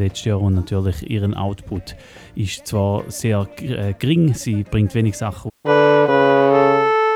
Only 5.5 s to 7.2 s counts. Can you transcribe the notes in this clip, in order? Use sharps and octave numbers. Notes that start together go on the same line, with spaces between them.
D3 B4
C#3 B4
A4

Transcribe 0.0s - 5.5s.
letztes Jahr und natürlich ihren Output ist zwar sehr äh, gering, sie bringt wenig Sachen